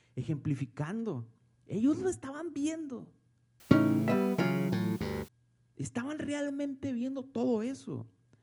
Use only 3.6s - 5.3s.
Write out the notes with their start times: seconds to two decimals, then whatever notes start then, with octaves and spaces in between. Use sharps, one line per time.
3.71 A2 C#3 E3 C#4 D#4
4.08 G3 B3 E5
4.38 C#3 E3 F#3 F4
4.72 A2
5.01 D2 G2